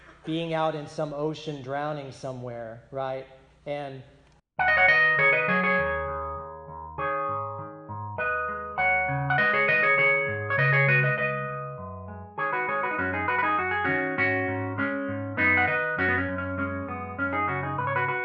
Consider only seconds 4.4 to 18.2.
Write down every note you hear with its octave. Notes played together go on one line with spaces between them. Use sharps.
D#2 F#5
D#5
C#5 F#5
D#3 B4 D#5
D#3 G#4 C#5
B4 D#5
F#3 G#4 C#5
G#4 C#5
D#2
D#2
D#2
D#2
D#3 G#4 C#5
G#2
D#3
G#2
D#2 B4 D#5
G#3
D#2 C#5 F#5
C#3
F#5
G#3 B4 D#5
G#4 C#5
D#3 B4 D#5
G#4 C#5
D#3 G#4 C#5
G#2
C#5
C#3 B4 D#5
G#4 C#5
G#3 F#4 B4
B4 D#5
C#2 B4 D#5
C#2
F#2
G#3
D#3 G#4 C#5
F#4 B4
G#3 G#4 C#5
F#4 B4
D#4
F#2 C#4 F#4
D#4 G#4
F#2 F#4 B4
B4
D#4 G#4
F#2 F#4
G#4
D#3 C#4 F#4
G#2 C#4 F#4
G#2
G#3 C#4
G#2
F#2 B3 D#4
F#5
D#3 B4 D#5
F#2 C#4 F#4
B3
C#4
F#2
C#4
G#3 C#4
F#2 B3
F#2 C#4
D#4 G#4
C#3 C#4 F#4
D#4 G#4
G#2 B4
C#5
F#4 B4
F#4 B4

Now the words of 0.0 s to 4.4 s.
being out in some ocean drowning somewhere, right? And